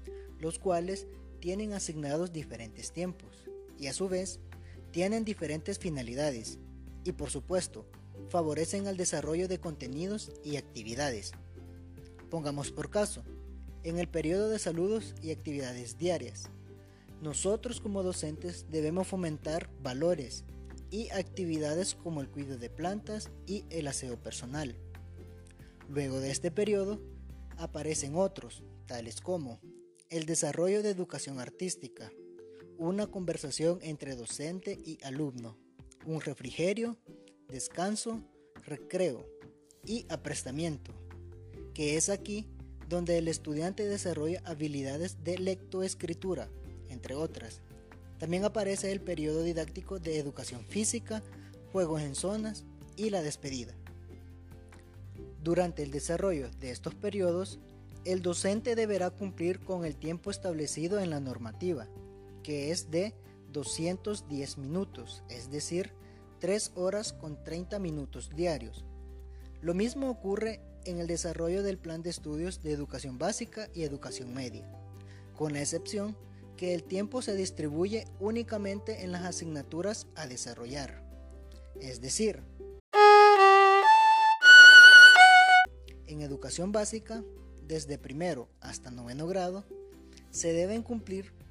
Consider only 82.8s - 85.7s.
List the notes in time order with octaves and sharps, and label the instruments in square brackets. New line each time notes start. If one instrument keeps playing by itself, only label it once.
[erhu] G#4
G4
A5
F#6
F#5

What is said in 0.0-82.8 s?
los cuales tienen asignados diferentes tiempos y a su vez tienen diferentes finalidades y por supuesto favorecen al desarrollo de contenidos y actividades. Pongamos por caso, en el periodo de saludos y actividades diarias. Nosotros como docentes debemos fomentar valores y actividades como el cuidado de plantas y el aseo personal. Luego de este periodo aparecen otros, tales como el desarrollo de educación artística, una conversación entre docente y alumno, un refrigerio, descanso, recreo y aprestamiento, que es aquí donde el estudiante desarrolla habilidades de lectoescritura, entre otras. También aparece el periodo didáctico de educación física, juegos en zonas y la despedida. Durante el desarrollo de estos periodos, el docente deberá cumplir con el tiempo establecido en la normativa, que es de 210 minutos, es decir, 3 horas con 30 minutos diarios. Lo mismo ocurre en el desarrollo del plan de estudios de educación básica y educación media, con la excepción que el tiempo se distribuye únicamente en las asignaturas a desarrollar. Es decir,